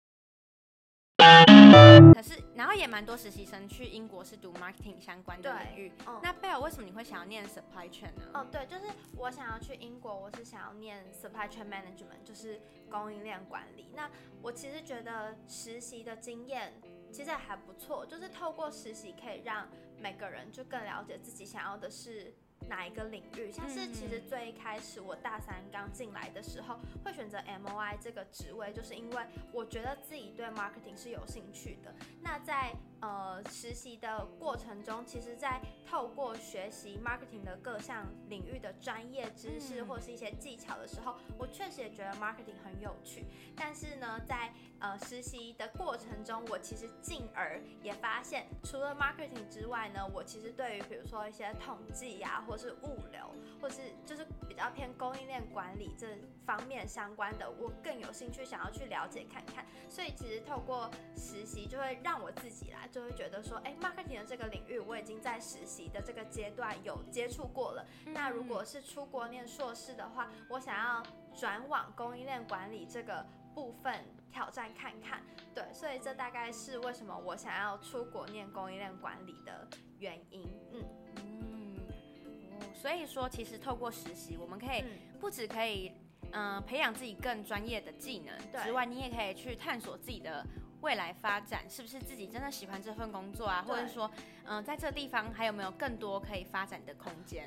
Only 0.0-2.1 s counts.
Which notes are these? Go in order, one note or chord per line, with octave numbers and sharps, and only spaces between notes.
B4 G#5 G6
G#3 C#4
A2 E4 D5 F#5
D3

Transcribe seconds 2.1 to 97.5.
可是，然后也蛮多实习生去英国是读 marketing 相关的领域。嗯、那贝尔为什么你会想要念 supply chain 呢？哦，对，就是 我想要去英国，我是想要念 supply chain management，就是供应链管理。那我其实觉得实习的经验其实还不错，就是透过实习可以让每个人就更了解自己想要的是。哪一个领域？像是其实最一开始我大三刚进来的时候，会选择 MOI 这个职位，就是因为我觉得自己对 marketing 是有兴趣的。那在呃，实习的过程中，其实，在透过学习 marketing 的各项领域的专业知识或是一些技巧的时候，我确实也觉得 marketing 很有趣。但是呢，在呃实习的过程中，我其实进而也发现，除了 marketing 之外呢，我其实对于比如说一些统计呀、啊，或是物流，或是就是比较偏供应链管理这方面相关的，我更有兴趣想要去了解看看。所以其实透过实习，就会让我自己来。就会觉得说，哎，marketing 的这个领域我已经在实习的这个阶段有接触过了。嗯、那如果是出国念硕士的话，我想要转往供应链管理这个部分挑战看看。对，所以这大概是为什么我想要出国念供应链管理的原因。嗯嗯，哦，所以说其实透过实习，我们可以不止可以嗯、呃、培养自己更专业的技能之外，你也可以去探索自己的。未来发展是不是自己真的喜欢这份工作啊？或者说，嗯、呃，在这地方还有没有更多可以发展的空间？